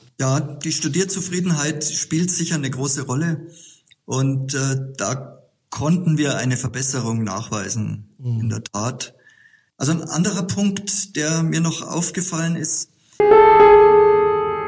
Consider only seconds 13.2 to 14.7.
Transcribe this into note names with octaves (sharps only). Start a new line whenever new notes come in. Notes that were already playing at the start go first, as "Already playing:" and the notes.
Already playing: G4 G#4
A4
G#4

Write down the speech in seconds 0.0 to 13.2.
Ja, die Studierzufriedenheit spielt sicher eine große Rolle und äh, da konnten wir eine Verbesserung nachweisen, mhm. in der Tat. Also ein anderer Punkt, der mir noch aufgefallen ist,